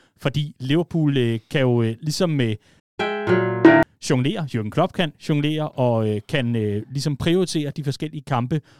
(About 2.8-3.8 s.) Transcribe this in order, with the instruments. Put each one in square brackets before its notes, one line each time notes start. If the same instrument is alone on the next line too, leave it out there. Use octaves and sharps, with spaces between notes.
[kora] G#3 E5 G5
A#2 F#3
[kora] D3 D#3 A#3 [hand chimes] E4